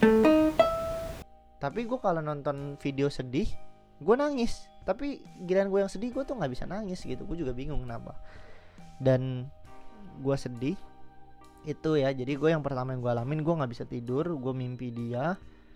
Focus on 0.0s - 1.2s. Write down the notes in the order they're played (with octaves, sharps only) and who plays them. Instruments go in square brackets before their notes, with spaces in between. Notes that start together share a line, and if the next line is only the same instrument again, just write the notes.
[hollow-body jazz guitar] A3
D#4
E5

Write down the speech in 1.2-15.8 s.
Tapi gue kalau nonton video sedih gue nangis. Tapi giliran gue yang sedih gue tuh nggak bisa nangis gitu. Gue juga bingung kenapa. Dan gue sedih itu ya. Jadi gue yang pertama yang gue alamin gue nggak bisa tidur gue mimpi dia.